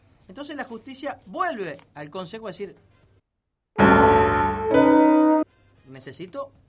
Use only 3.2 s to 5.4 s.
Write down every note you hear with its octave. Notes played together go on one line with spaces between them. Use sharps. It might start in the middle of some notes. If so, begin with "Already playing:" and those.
A1 D2 G2 A4
C#4 D#4 B4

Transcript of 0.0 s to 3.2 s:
Entonces la justicia vuelve al Consejo a decir,